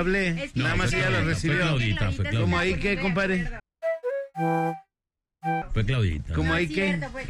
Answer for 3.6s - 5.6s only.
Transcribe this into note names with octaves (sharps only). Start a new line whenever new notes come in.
E5
B4
C#5
E3 G5
E3 G5